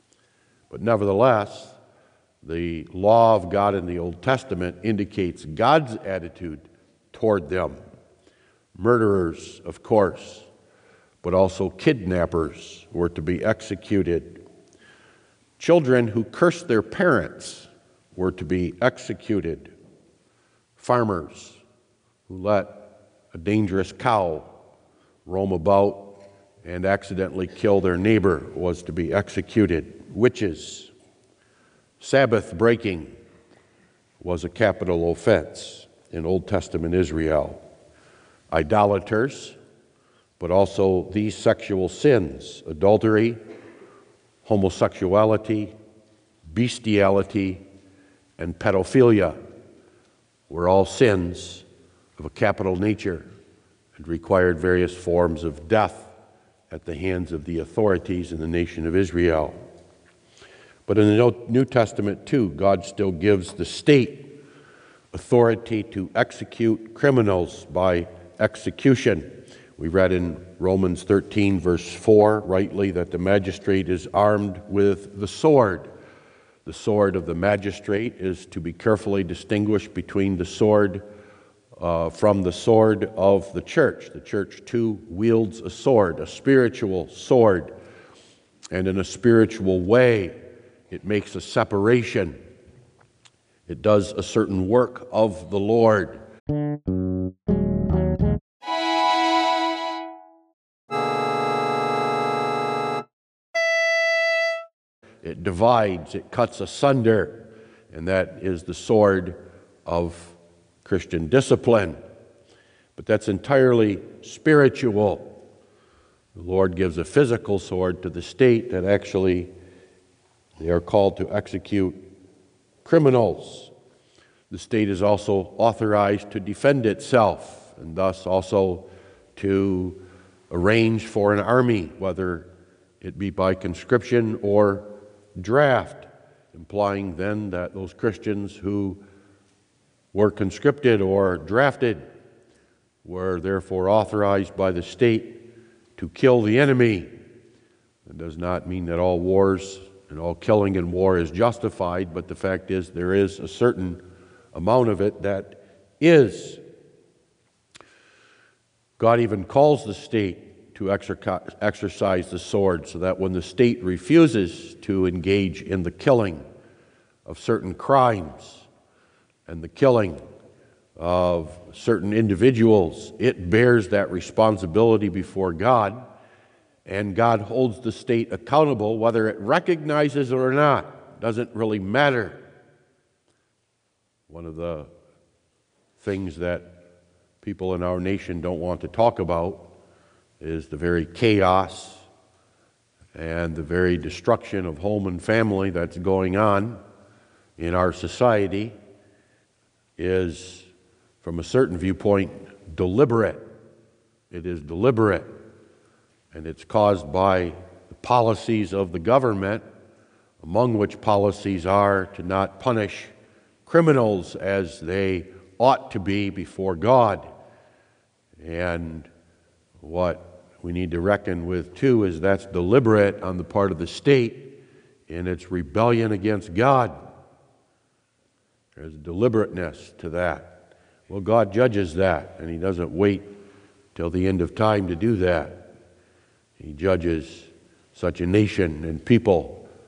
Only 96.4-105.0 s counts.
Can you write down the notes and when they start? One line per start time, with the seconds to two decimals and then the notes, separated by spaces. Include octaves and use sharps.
96.49 D3
96.88 F#2
97.48 D#1 F#3 G#3
97.89 D#2 F#3
98.19 A#1 D#2 G#3
98.65 E4 F#5 G#5 B5
100.91 B2 D3 A#3 G#4 E6
103.55 E5